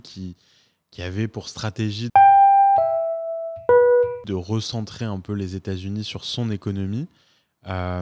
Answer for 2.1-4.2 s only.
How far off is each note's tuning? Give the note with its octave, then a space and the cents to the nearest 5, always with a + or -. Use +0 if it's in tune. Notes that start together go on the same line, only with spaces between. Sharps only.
G5 +15
E5 +0
B4 -20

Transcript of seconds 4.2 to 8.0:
de recentrer un peu les États-Unis sur son économie.